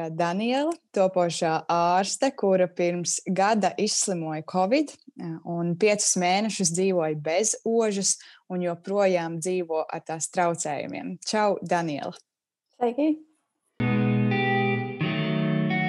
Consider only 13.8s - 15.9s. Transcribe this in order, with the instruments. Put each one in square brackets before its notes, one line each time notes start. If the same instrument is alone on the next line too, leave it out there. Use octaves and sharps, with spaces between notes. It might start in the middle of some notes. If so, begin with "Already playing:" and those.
Already playing: [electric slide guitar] B2 G#3 B3 D#4
G4
D#3 F#3 A3
F#4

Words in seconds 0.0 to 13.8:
eh, Daniela, topošā ārste, kura pirms gada izslimoja Covid eh, un piecus mēnešus dzīvoja bez ožas un joprojām dzīvo ar tās traucējumiem. Čau, Daniela! Sveiki!